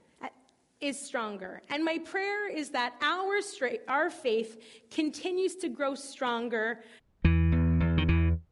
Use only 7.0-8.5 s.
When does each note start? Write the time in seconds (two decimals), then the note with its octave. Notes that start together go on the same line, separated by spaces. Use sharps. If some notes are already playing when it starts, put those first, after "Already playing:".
7.24 E2 E3
7.52 E2
7.80 E2
7.98 D#3
8.08 E2 E3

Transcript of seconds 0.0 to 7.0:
uh, is stronger. And my prayer is that our straight, our faith continues to grow stronger